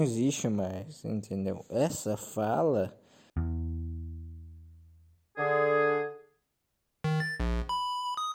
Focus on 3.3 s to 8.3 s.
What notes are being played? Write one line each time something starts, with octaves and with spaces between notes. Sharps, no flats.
E2
D3 G#4
D#3
A6
A#1
B5
D#6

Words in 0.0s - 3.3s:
existe mais, entendeu? Essa fala